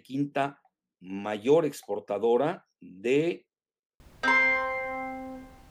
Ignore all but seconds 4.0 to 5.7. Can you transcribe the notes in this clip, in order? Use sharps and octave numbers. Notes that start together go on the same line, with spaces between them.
C4 C6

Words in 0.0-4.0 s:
quinta mayor exportadora de